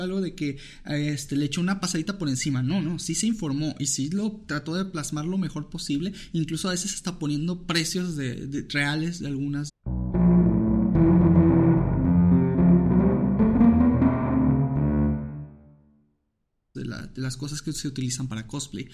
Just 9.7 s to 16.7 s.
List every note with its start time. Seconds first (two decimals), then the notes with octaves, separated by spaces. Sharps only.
9.86 B1
10.14 B1 F3
10.41 A2
10.68 B1
10.95 F1 E3
11.08 F3
11.21 F2 E3
11.35 E3
11.49 C3
11.77 G1
12.04 F2
12.31 C3
12.58 C#2 F3
12.86 B2
12.91 F#3
12.99 G3
13.12 C#2
13.39 F#1 A3
13.55 B3
13.60 A#3
13.68 E2
13.80 B3
13.94 B2
14.02 C4
14.21 D2
14.48 C#3
14.76 D2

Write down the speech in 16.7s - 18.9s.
de, las cosas que se utilizan para cosplay.